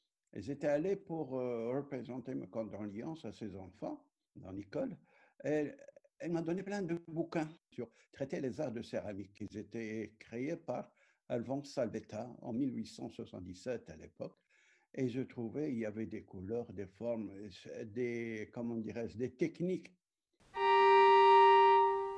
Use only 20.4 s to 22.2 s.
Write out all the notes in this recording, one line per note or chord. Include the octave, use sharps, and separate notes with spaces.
G4 A#5